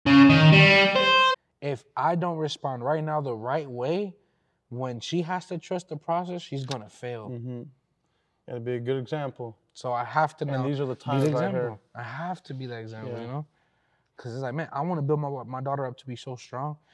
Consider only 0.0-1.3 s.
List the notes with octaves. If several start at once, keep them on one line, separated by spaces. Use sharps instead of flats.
C#3
D#3
G3
C5